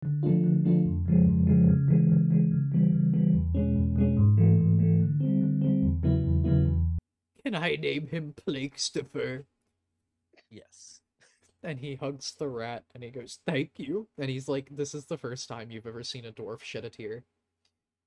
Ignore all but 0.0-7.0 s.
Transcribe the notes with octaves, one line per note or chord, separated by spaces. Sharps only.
D3
F3 A3 D4 F4
D3
F3 A3 D4 F4
F2
C#3 F3 G#3
F2
C#3 F3 G#3
C#3
E3 G#3
C#3
E3 G#3
C#3
E3 G3 B3
C#3
E3 G3 B3
E2
B2 G#3 C#4
E2
B2 G#3 C#4
G#2
E3 A3
G#2
E3 A3
D3
G3 C4
D3
G3 C4
E2
C#3 F#3 B3 E4
E2
C#3 F#3 B3 E4
E2